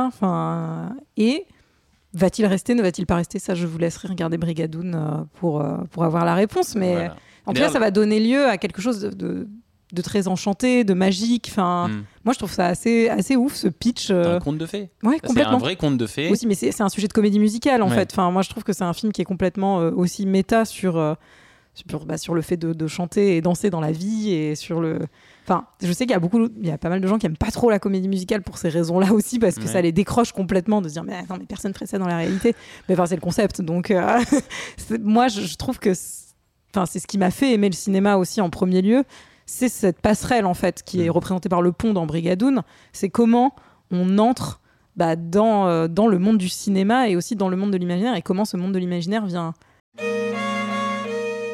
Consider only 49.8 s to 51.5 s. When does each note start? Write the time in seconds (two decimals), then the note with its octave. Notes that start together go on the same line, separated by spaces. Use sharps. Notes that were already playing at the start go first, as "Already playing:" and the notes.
49.99 A#2 G#3 A#4 D#5
50.35 C#5 F5
50.71 C#5 F5
51.08 A#4 D#5